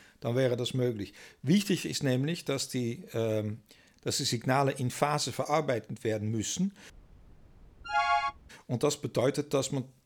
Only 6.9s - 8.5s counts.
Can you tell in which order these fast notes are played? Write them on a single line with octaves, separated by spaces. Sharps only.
F6 G#5 F5 C#6